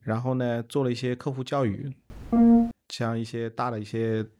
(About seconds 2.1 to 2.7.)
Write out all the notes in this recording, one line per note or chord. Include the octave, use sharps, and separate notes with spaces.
A#3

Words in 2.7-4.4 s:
像一些大的一些